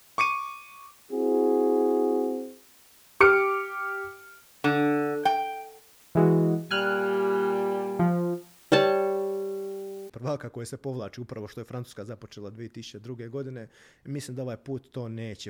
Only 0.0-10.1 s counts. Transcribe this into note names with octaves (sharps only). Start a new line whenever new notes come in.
C#6 D6 C#7 D#7
C4 E4 F#4 G#4
G4 D6 F6 C#7 D7
D3
G5
E3 G#3 F#4
A#2 G3 G#5 F6 F#6
F3
G3 C#5 A5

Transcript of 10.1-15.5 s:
prvaka koje se povlači upravo što je Francuska započela 2002. godine. Mislim da ovaj put to neće